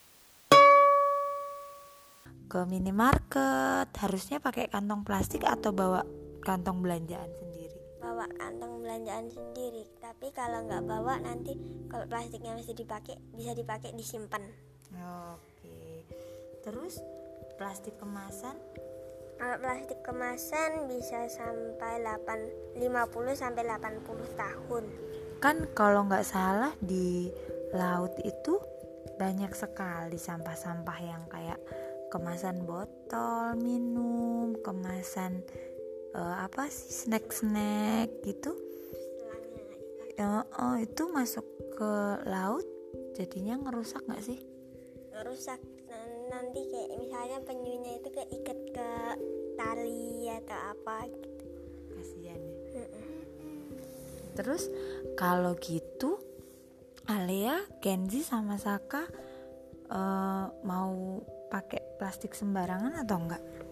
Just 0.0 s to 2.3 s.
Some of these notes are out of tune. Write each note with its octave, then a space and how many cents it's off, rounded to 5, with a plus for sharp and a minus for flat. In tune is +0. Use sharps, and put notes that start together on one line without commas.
C#5 +40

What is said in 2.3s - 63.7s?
ke minimarket harusnya pakai kantong plastik atau bawa kantong belanjaan sendiri. Bawa kantong belanjaan sendiri. Tapi kalau nggak bawa nanti kalau plastiknya masih dipakai bisa dipakai disimpan. Oke. Terus plastik kemasan? Kalau plastik kemasan bisa sampai 8 50 sampai 80 tahun. Kan kalau nggak salah di laut itu banyak sekali sampah-sampah yang kayak kemasan botol minum, kemasan eh, apa sih snack-snack gitu. Ya, oh, itu masuk ke laut jadinya ngerusak nggak sih? rusak Nan- nanti kayak misalnya penyunya itu keikat ke tali atau apa gitu Kasihan ya. Terus kalau gitu Alea, Kenzi sama Saka eh, mau pakai plastik sembarangan atau enggak?